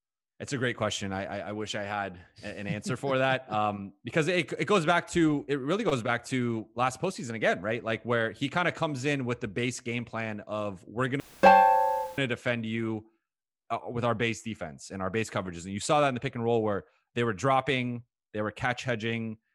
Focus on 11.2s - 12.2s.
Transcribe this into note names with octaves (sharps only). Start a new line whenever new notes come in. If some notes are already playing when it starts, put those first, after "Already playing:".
C5 C#5 G5 A5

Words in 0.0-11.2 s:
It's a great question. I, I, I wish I had an answer for that um, because it, it goes back to it really goes back to last postseason again, right? Like where he kind of comes in with the base game plan of we're going